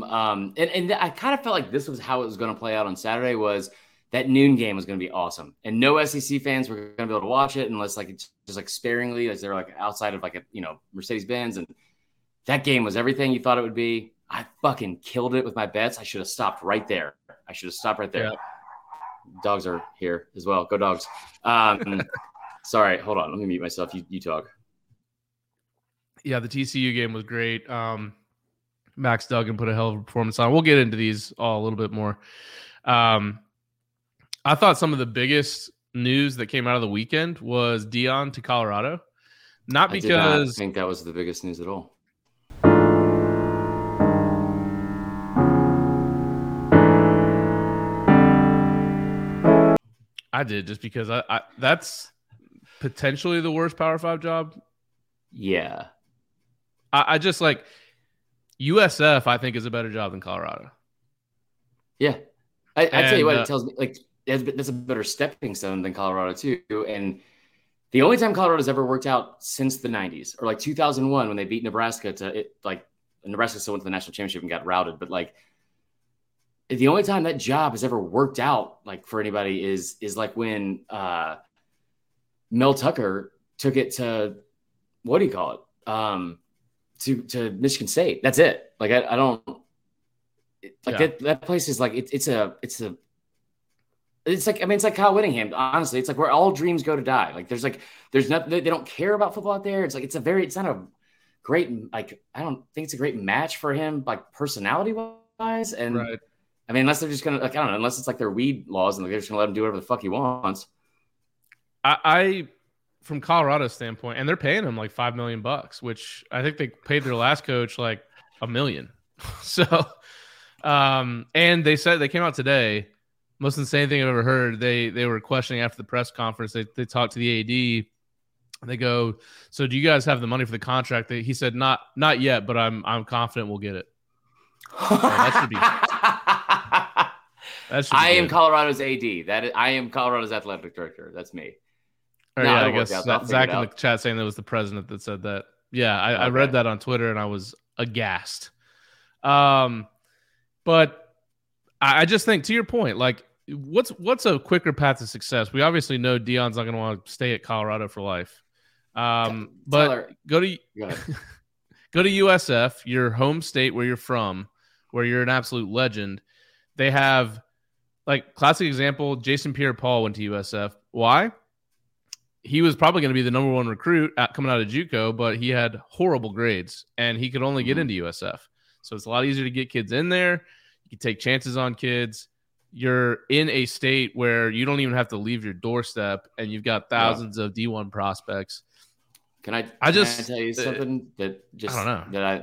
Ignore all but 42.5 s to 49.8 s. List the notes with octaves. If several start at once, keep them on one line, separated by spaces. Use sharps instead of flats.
G#2 E3 A3 D4 F4
G2 D#3 G#3
E2 C#3 F3
G#2 E3 A3 D4
F2 D3 G3
E3 G#3 C#4 E4 A4